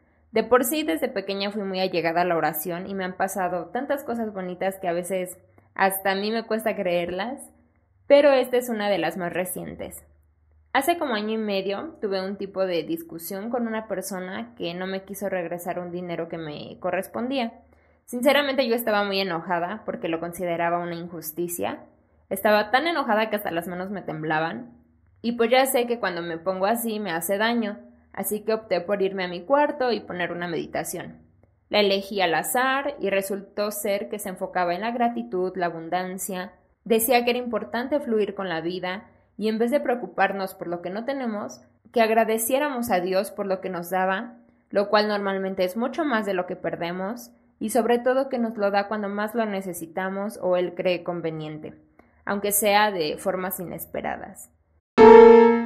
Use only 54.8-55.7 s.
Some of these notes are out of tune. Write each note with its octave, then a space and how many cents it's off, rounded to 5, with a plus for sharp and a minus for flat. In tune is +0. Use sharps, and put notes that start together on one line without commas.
A#3 +0 A4 +0